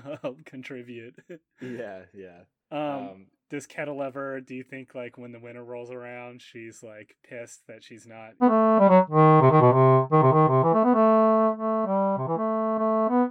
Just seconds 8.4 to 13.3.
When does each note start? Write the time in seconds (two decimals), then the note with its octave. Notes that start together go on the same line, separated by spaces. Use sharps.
8.42 B3
8.49 A3
8.80 G3
8.89 F#3
9.10 D#3
9.41 C3
9.51 D#3
9.61 B2
9.72 C3
10.12 D#3
10.22 C3
10.33 D#3
10.49 C3
10.63 E3
10.74 A3
10.84 B3
10.94 A3
11.56 A3
11.86 G3
12.17 C3
12.27 E3
12.37 A3
12.78 A3
13.09 B3